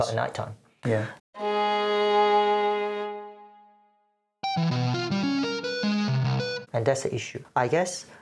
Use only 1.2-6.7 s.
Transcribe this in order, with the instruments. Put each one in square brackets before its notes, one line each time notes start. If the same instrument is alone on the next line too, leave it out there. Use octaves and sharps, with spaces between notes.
[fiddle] G#3 G#4
[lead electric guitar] G5
E3
B2
F4
G3
C#4
A#4
B4
G#3
C3
C2
B4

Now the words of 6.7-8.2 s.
And that's the issue. I guess